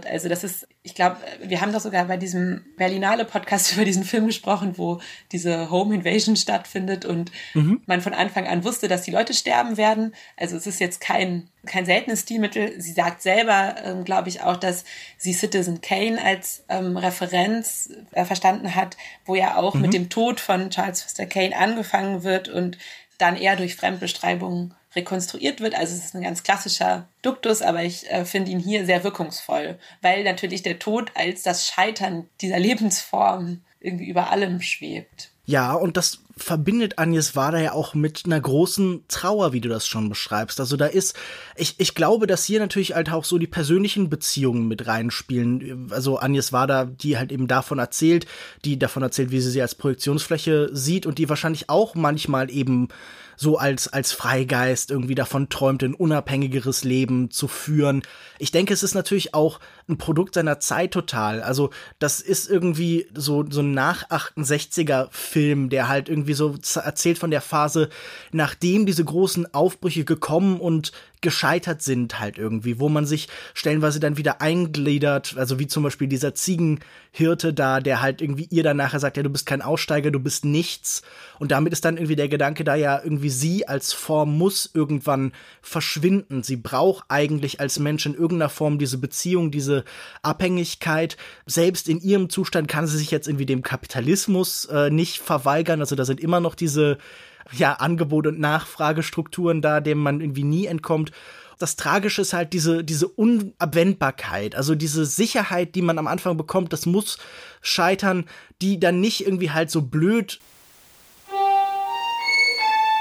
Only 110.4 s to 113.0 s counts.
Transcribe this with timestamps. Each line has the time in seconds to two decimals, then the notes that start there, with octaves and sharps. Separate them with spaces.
111.28 G4
111.89 A#5
112.24 C#7
112.64 A5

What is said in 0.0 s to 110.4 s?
Also das ist, ich glaube, wir haben doch sogar bei diesem Berlinale Podcast über diesen Film gesprochen, wo diese Home Invasion stattfindet und mhm. man von Anfang an wusste, dass die Leute sterben werden. Also es ist jetzt kein kein seltenes Stilmittel. Sie sagt selber, ähm, glaube ich, auch, dass sie Citizen Kane als ähm, Referenz äh, verstanden hat, wo ja auch mhm. mit dem Tod von Charles Foster Kane angefangen wird und dann eher durch Fremdbestreibungen rekonstruiert wird. Also es ist ein ganz klassischer Duktus, aber ich äh, finde ihn hier sehr wirkungsvoll, weil natürlich der Tod als das Scheitern dieser Lebensform irgendwie über allem schwebt. Ja, und das verbindet Agnes Wader ja auch mit einer großen Trauer, wie du das schon beschreibst. Also da ist, ich, ich glaube, dass hier natürlich halt auch so die persönlichen Beziehungen mit reinspielen. Also Agnes Wader, die halt eben davon erzählt, die davon erzählt, wie sie sie als Projektionsfläche sieht und die wahrscheinlich auch manchmal eben so als, als Freigeist irgendwie davon träumt, ein unabhängigeres Leben zu führen. Ich denke, es ist natürlich auch ein Produkt seiner Zeit total. Also, das ist irgendwie so, so ein nach 68er Film, der halt irgendwie so erzählt von der Phase, nachdem diese großen Aufbrüche gekommen und gescheitert sind halt irgendwie, wo man sich stellenweise dann wieder eingliedert, also wie zum Beispiel dieser Ziegenhirte da, der halt irgendwie ihr dann nachher sagt, ja, du bist kein Aussteiger, du bist nichts. Und damit ist dann irgendwie der Gedanke da ja irgendwie sie als Form muss irgendwann verschwinden. Sie braucht eigentlich als Mensch in irgendeiner Form diese Beziehung, diese Abhängigkeit. Selbst in ihrem Zustand kann sie sich jetzt irgendwie dem Kapitalismus äh, nicht verweigern. Also da sind immer noch diese ja, Angebot- und Nachfragestrukturen da, dem man irgendwie nie entkommt. Das Tragische ist halt diese, diese Unabwendbarkeit, also diese Sicherheit, die man am Anfang bekommt, das muss scheitern, die dann nicht irgendwie halt so blöd,